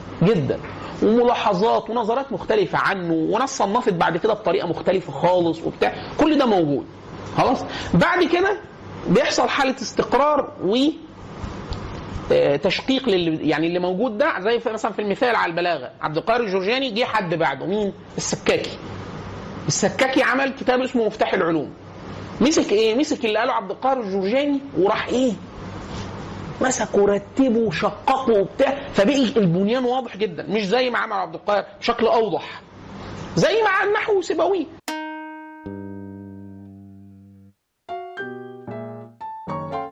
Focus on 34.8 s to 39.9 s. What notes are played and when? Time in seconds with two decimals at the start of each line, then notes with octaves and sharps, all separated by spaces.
34.88 D#4
35.66 G2
37.89 F#4 F5
38.17 B2 G4 G6
38.67 A#2 G#3 E5
39.21 A5
39.47 F#1 D#3 C#5 A#5 C#6
39.70 C#4 A4 F5 G5 C6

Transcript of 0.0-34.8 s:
جدا. وملاحظات ونظرات مختلفة عنه وناس صنفت بعد كده بطريقة مختلفة خالص وبتاع. كل ده موجود. خلاص؟ بعد كده بيحصل حالة استقرار و آه، تشقيق للي يعني اللي موجود ده زي مثلا في المثال على البلاغة. عبد القاهر الجرجاني جه حد بعده. مين؟ السكاكي. السكاكي عمل كتاب اسمه مفتاح العلوم. مسك إيه؟ مسك اللي قاله عبد القاهر الجرجاني وراح إيه؟ مسكه ورتبه وشققه وبتاع. فبقي البنيان واضح جدا مش زي ما عمل عبد القاهر بشكل أوضح. زي مع النحو سيبويه.